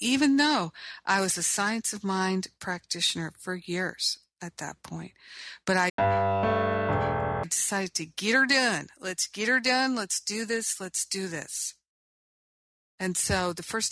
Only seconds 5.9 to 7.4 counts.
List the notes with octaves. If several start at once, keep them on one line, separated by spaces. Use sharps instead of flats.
G2
A3
E1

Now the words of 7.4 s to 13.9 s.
decided to get her done. Let's get her done. Let's do this. Let's do this. And so the first